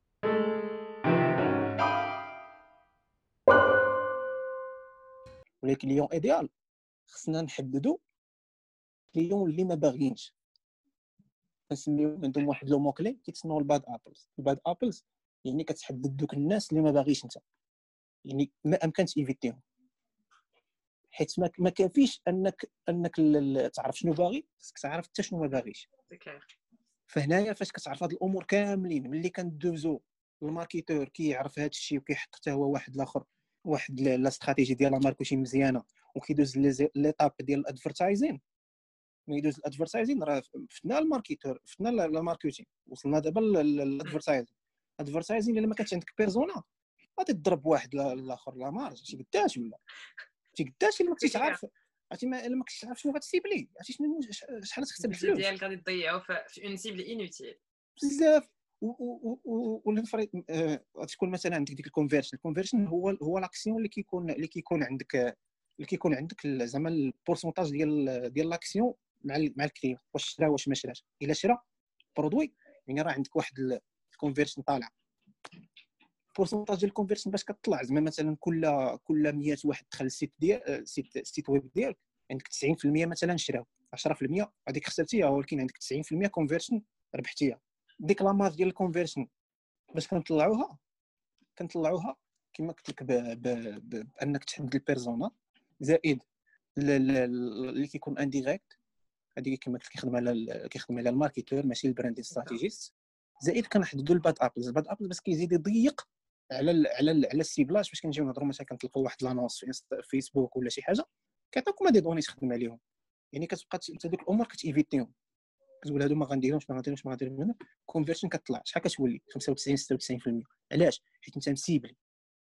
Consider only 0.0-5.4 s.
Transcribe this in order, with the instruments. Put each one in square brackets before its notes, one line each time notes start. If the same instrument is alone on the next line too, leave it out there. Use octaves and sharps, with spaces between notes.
[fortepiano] G#3 A3 A4
C3 D#3 F3 C4 G4 B4
G#2 C#4 F#4
E5 F5 G5 B5 D6 D#6
[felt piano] C5 C6 D6 F#6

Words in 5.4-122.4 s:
ولا client idéal خصنا نحددوا client اللي ما باغيينش. كنسميو عندهم واحد le mot-clé كيتسموا ال bad apples ال bad apples يعني كتحدد دوك الناس اللي ما باغيش انت يعني ما أمكنش éviter هم. حيت ما كافيش أنك أنك تعرف شنو باغي خصك تعرف حتى شنو ما باغيش. فهنايا فاش كتعرف هاد الأمور كاملين ملي كندوزو الماركيتور كيعرف هاد الشيء وكيحط حتى هو واحد الآخر واحد لا استراتيجي ديال مارك شي مزيانة وكيدوز ليطاب ديال الادفرتايزين ملي يدوز الادفرتايزين راه فتنا الماركتور فتنا الماركتين وصلنا دابا للادفرتايزين الادفرتايزين إلا ما كانش عندك بيرسونا غادي تضرب واحد الآخر لا مارج شي قداش ولا؟ شي قداش إلا ما كنتيش عارف عرفتي ما إلا ما كنتش عارف شنو غتسيبلي عرفتي شنو شحال تخسر الفلوس. ديالك غادي تضيعو في اون سيبل انوتيل بزاف. ولنفرض غتكون مثلا عندك ديك الكونفيرشن الكونفيرشن هو هو لاكسيون اللي كيكون اللي كيكون عندك اللي كيكون عندك زعما البورسونتاج ديال ديال لاكسيون مع مع الكليون واش شرا واش ما شراش. إلا شرا برودوي يعني راه عندك واحد الكونفيرشن طالع. البورسونتاج ديال الكونفيرشن باش كطلع. زعما مثلا كل كل 100 واحد دخل السيت ديال سيت سيت ويب ديالك عندك 90% مثلا شراو. 10% هذيك خسرتيها ولكن عندك 90% كونفيرشن ربحتيها. ديك لا مارج ديال الكونفيرشن باش كنطلعوها كنطلعوها كما قلت لك بأنك تحدد البيرسونا زائد اللي كيكون انديريكت هذيك كما قلت كيخدم على كيخدم على الماركتور ماشي البراند استراتيجيست زائد كنحددوا الباد اب الباد اب بس كيزيد يضيق على ال على ال على السيبلاج باش كنجيو نهضروا مثلا كنطلقوا واحد لانونس في فيسبوك ولا شي حاجة كيعطيوك دي دوني تخدم عليهم. يعني كتبقى انت دوك الأمور كتيفيتيهم كتقول هادو ما غنديرهمش ما غنديرهمش ما غنديرهمش كونفيرشن كطلع شحال كتولي؟ 95 96% علاش؟ حيت انت مسيبلي